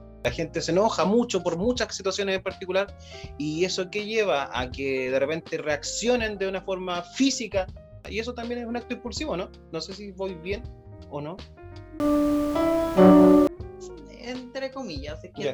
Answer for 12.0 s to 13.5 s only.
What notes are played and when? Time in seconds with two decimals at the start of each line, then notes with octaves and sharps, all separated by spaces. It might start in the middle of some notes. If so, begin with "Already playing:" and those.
Already playing: D4
12.55 E4
12.97 F#3 D4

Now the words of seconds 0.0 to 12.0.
La gente se enoja mucho por muchas situaciones en particular y eso que lleva a que de repente reaccionen de una forma física y eso también es un acto impulsivo, ¿no? No sé si voy bien o no.